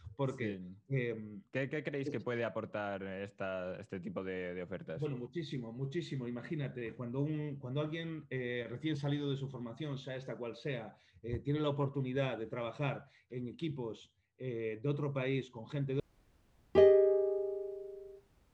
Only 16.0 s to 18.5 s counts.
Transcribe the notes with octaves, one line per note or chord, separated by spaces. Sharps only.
G4 G#4 D#5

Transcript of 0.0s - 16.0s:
porque... Em, ¿Qué, creéis que puede aportar este tipo de, ofertas? Bueno, muchísimo, muchísimo. Imagínate, cuando, un, cuando alguien eh, recién salido de su formación, sea esta cual sea, eh, tiene la oportunidad de trabajar en equipos eh, de otro país, con gente de